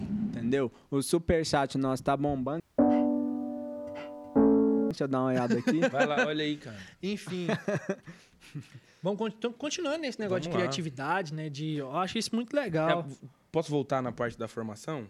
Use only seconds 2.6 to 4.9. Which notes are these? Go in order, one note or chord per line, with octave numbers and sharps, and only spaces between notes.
B3 D4
A3 C#4